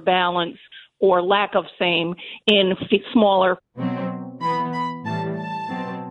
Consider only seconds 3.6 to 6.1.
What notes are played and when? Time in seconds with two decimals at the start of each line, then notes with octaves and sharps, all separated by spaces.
3.77 B2 F#3 C4
4.41 E3 B3 B5
4.73 B5
5.04 A2 E3 G3 A5
5.37 A5
5.69 B2 F#3 C4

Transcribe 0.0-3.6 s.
balance or lack of same in f- smaller